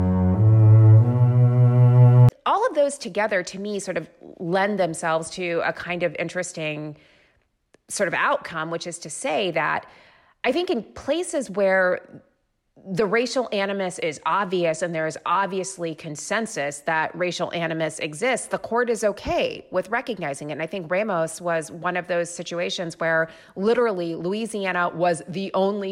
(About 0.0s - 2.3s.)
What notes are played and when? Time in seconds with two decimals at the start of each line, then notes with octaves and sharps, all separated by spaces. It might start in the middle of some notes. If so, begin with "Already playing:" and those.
Already playing: F#2
0.35 A2
1.01 B2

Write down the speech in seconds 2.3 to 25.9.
all of those together to me sort of lend themselves to a kind of interesting sort of outcome, which is to say that I think in places where the racial animus is obvious and there is obviously consensus that racial animus exists, the court is okay with recognizing it. And I think Ramos was one of those situations where literally Louisiana was the only